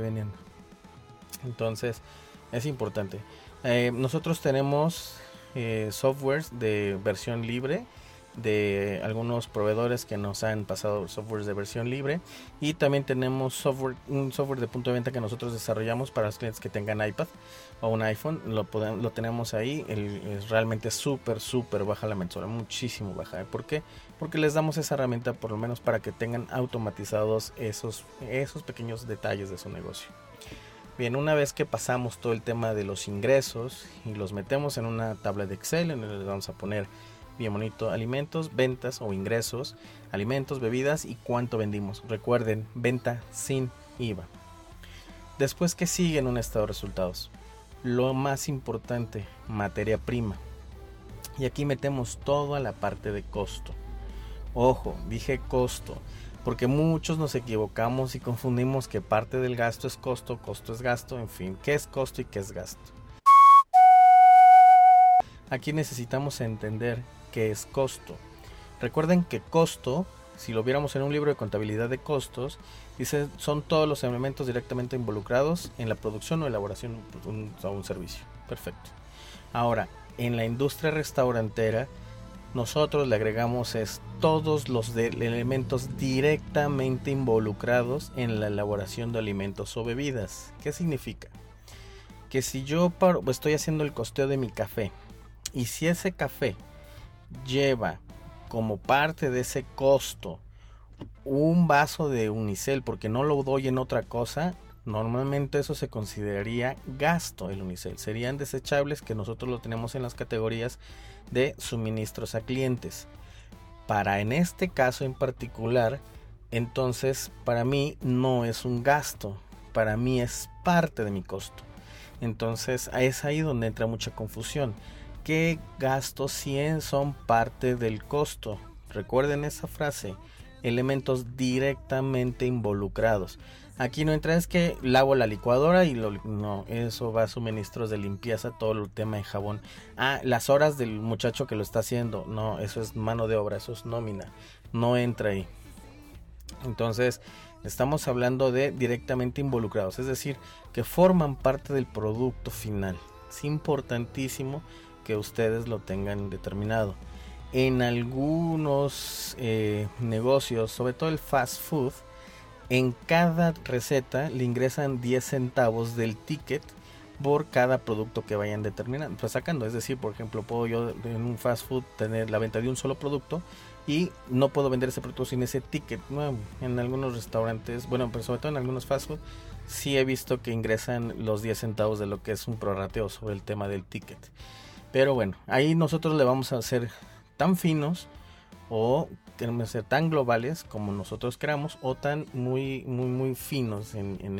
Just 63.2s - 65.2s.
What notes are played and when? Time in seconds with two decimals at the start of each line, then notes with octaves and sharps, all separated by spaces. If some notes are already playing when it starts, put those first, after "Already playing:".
63.26 C#6
63.74 F#5